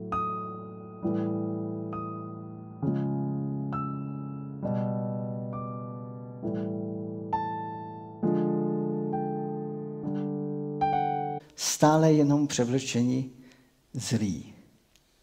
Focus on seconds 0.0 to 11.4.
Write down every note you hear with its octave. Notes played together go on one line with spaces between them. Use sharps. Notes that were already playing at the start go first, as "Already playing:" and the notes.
Already playing: A2 F#3
D#6
A2 E3 G3
D#6
C#3 F3 G#3
E6
B2 G3
D6
A2 E3 G3
A5
D3 F3 G#3
G5
D3 G3
G5
F#5